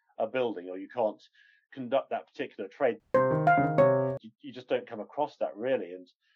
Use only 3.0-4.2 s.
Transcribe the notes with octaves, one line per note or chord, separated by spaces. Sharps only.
C3 C5
D#3
F5
C#3
D#3
C3 C#5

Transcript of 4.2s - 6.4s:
You, you just don't come across that really, and